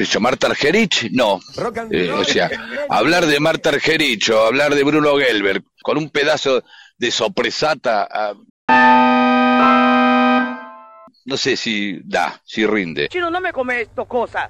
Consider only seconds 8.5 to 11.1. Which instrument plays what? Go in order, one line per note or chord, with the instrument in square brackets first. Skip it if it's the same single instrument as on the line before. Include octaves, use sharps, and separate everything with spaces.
[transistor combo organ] B3 D#5 G5 [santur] A5
[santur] E5 C6